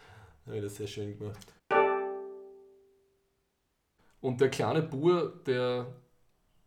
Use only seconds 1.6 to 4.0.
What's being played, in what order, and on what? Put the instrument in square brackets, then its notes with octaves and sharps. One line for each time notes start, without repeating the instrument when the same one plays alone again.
[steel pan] G4 A4 D5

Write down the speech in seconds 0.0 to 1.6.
Ja, das sehr schön gemacht.